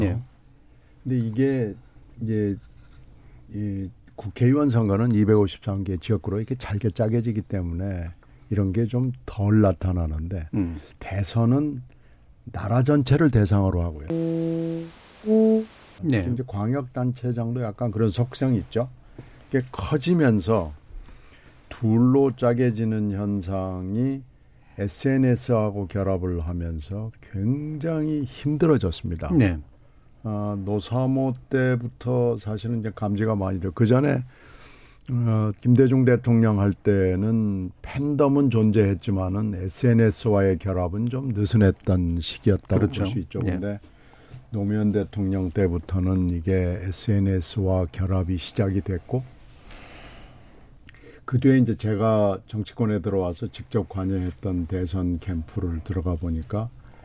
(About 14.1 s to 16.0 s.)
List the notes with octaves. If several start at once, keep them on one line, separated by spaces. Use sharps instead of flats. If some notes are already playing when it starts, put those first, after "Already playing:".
Already playing: E3
A3